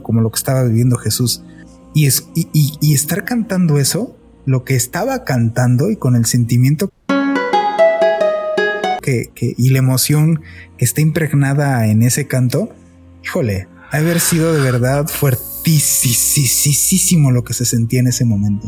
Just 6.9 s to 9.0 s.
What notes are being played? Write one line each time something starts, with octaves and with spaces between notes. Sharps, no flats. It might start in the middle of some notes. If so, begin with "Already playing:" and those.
C#4
B4
G#4
E5
G#4
D#5
G#4
F#5